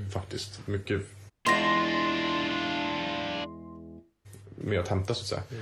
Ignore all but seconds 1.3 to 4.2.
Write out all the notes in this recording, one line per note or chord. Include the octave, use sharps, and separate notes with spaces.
E2 G#3 D4 F4 C6 A#6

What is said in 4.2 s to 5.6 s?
mer att hämta så att säga.